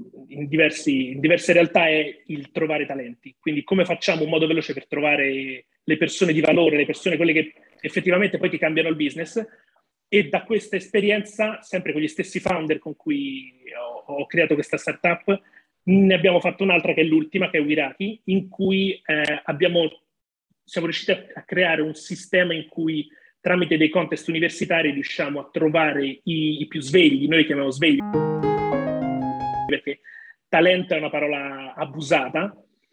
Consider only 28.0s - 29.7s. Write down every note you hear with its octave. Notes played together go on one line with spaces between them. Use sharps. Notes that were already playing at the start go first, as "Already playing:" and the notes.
Already playing: G#3
D#3 A#4
D#3 G#4
G#4
C4 C#5
D#5
C3 F5
G#5
C3
G#5
G#5